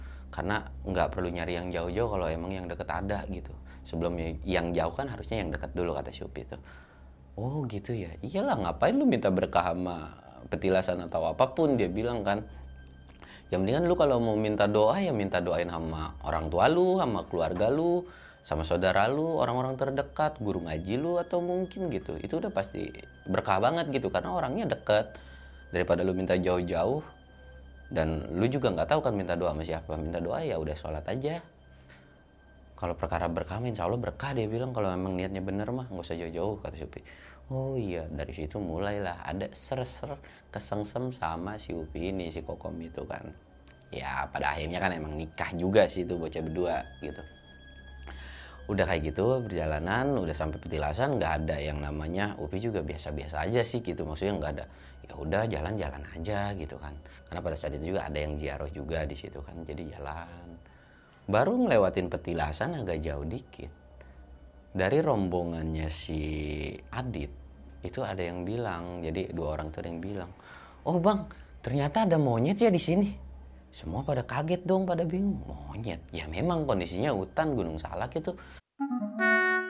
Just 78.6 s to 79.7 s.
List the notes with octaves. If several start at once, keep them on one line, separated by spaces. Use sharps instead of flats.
C#4
B3
G#3
A3
F#4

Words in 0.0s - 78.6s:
Karena nggak perlu nyari yang jauh-jauh kalau emang yang deket ada gitu sebelum yang jauh kan harusnya yang dekat dulu kata Syupi itu oh gitu ya iyalah ngapain lu minta berkah sama petilasan atau apa pun dia bilang kan yang mendingan lu kalau mau minta doa ya minta doain sama orang tua lu sama keluarga lu sama saudara lu, orang-orang terdekat, guru ngaji lu atau mungkin gitu. Itu udah pasti berkah banget gitu karena orangnya deket. Daripada lu minta jauh-jauh dan lu juga nggak tahu kan minta doa sama siapa. Minta doa ya udah sholat aja. Kalau perkara berkah, insya Allah berkah dia bilang. Kalau memang niatnya bener mah nggak usah jauh-jauh kata Upi. Oh iya dari situ mulailah. Ada ser-ser kesengsem sama si Upi ini si Kokom itu kan. Ya pada akhirnya kan emang nikah juga sih itu bocah berdua gitu. Udah kayak gitu perjalanan udah sampai petilasan nggak ada yang namanya Upi juga biasa-biasa aja sih gitu. Maksudnya nggak ada. Ya udah jalan-jalan aja gitu kan. Karena pada saat itu juga ada yang ziarah juga di situ kan. Jadi jalan baru ngelewatin petilasan agak jauh dikit. Dari rombongannya si Adit itu ada yang bilang jadi dua orang itu ada yang bilang oh bang ternyata ada monyet ya di sini. Semua pada kaget dong pada bingung. Monyet? Ya memang kondisinya hutan gunung salak itu.